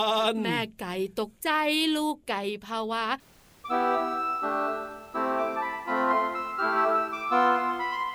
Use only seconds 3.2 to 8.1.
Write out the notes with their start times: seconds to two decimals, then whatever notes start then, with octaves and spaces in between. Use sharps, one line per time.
3.65 D6
3.70 B3 E4 G4 E6
4.42 A3 D4 G4
5.14 A3 C4 E4 G4 E6
5.38 D6
5.56 A5
5.62 B5
5.87 A3 C4 F4 B5
6.10 C6
6.35 E6
6.58 A3 E4 G4 F6
6.76 E6
6.95 E6
7.12 D6
7.31 B3 F4 E6
7.54 C6
7.79 B5
7.92 C6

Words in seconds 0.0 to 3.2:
นแม่ไก่ตกใจลูกไก่ภาวะ